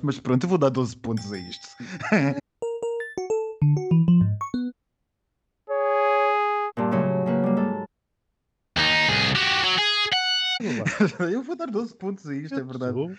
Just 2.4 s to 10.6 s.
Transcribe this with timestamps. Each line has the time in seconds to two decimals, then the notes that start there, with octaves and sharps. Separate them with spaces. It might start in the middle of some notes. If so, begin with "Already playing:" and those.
2.62 A#4
2.83 A#4
3.00 A6
3.18 F#4
3.30 A4
3.62 D3
3.77 F#4
3.91 E3
4.08 F3
4.21 G#2
4.41 C#6
4.54 B3
5.70 G#4 C#5
6.77 G2 A#2
6.91 A2 C#3 F#3
7.26 C#3 A#3 B4
7.44 G3 A#3
7.57 G#2 A4
8.77 D#2 D#4
9.09 C2 G#4
9.36 F#4 G4
9.64 F#3
9.79 G#4
10.13 F#5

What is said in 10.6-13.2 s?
eu vou dar 12 pontos a isto, é verdade.